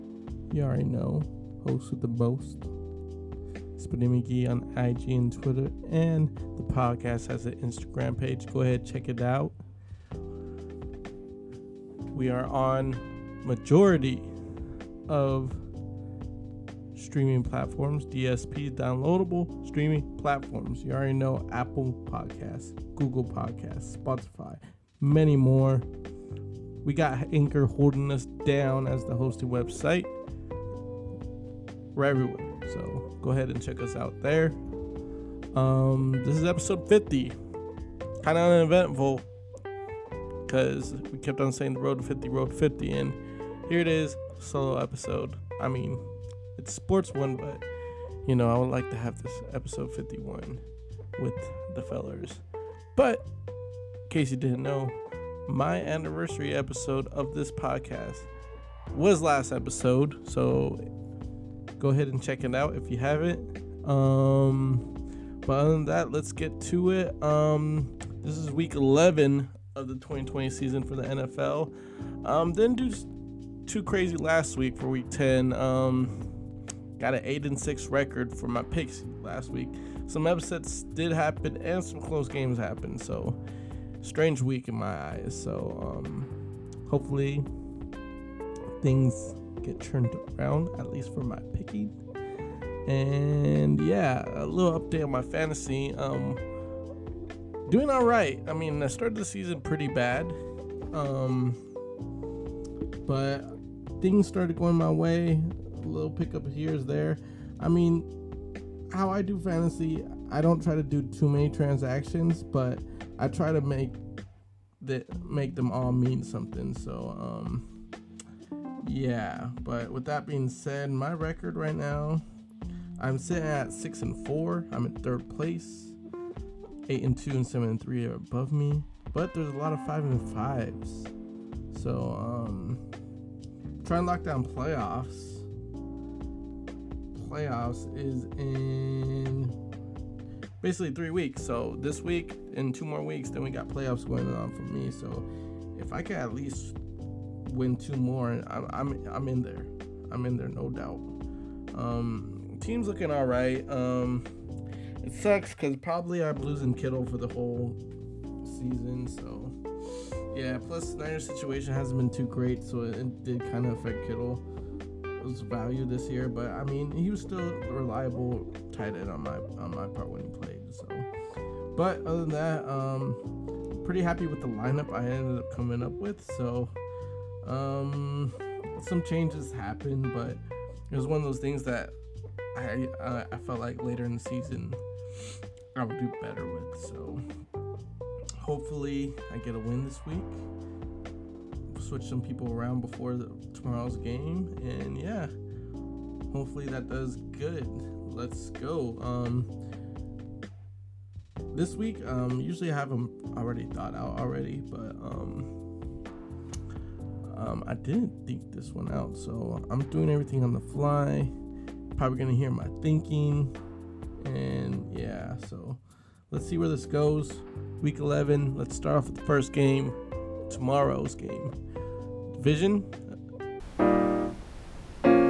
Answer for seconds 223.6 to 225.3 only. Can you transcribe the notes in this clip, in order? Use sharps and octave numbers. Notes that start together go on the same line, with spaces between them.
A#2 G3 A#3 D#4
A#2 F3 A#3 C#4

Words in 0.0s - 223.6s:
You already know, host with the most. Spuddy McGee on IG and Twitter, and the podcast has an Instagram page. Go ahead, check it out. We are on majority of streaming platforms, DSP, downloadable streaming platforms. You already know Apple Podcasts, Google Podcasts, Spotify, many more. We got Anchor holding us down as the hosting website. We're everywhere. So go ahead and check us out there. Um, this is episode 50. Kind of uneventful because we kept on saying the road to 50, road to 50, and here it is, solo episode. I mean, it's sports one, but you know, I would like to have this episode 51 with the fellers. But in case you didn't know, my anniversary episode of this podcast was last episode, so go ahead and check it out if you haven't. Um, but other than that, let's get to it. Um, this is week 11 of the 2020 season for the NFL. Um, didn't do too crazy last week for week 10. Um, got an 8 and 6 record for my picks last week. Some upsets did happen and some close games happened. So, strange week in my eyes. So, um, hopefully, things get turned around, at least for my picking. And yeah, a little update on my fantasy. Um, doing all right. I mean, I started the season pretty bad. Um, but things started going my way little pickup here's there. I mean, how I do fantasy, I don't try to do too many transactions, but I try to make that make them all mean something. So, um, yeah. But with that being said, my record right now, I'm sitting at six and four. I'm in third place. Eight and two and seven and three are above me, but there's a lot of five and fives. So, um, try and lock down playoffs playoffs is in basically three weeks. So this week and two more weeks, then we got playoffs going on for me. So if I can at least win two more, I'm I'm, I'm in there. I'm in there, no doubt. Um, team's looking all right. Um, it sucks because probably I'm losing Kittle for the whole season. So yeah. Plus, Niners situation hasn't been too great, so it did kind of affect Kittle was value this year, but I mean he was still reliable tight end on my on my part when he played. So, but other than that, um, pretty happy with the lineup I ended up coming up with. So, um, some changes happened, but it was one of those things that I uh, I felt like later in the season I would do better with. So, hopefully I get a win this week switch some people around before the, tomorrow's game, and yeah, hopefully that does good. Let's go. Um, this week, um, usually I have them already thought out already, but um, um, I didn't think this one out, so I'm doing everything on the fly. Probably gonna hear my thinking, and yeah, so let's see where this goes. Week 11. Let's start off with the first game, tomorrow's game. Division